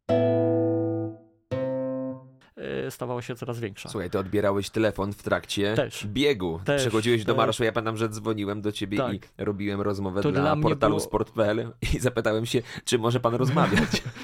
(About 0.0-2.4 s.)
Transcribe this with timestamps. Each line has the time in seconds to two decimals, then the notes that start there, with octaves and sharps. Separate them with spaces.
0.09 A2 B3 E4 E5
1.51 C3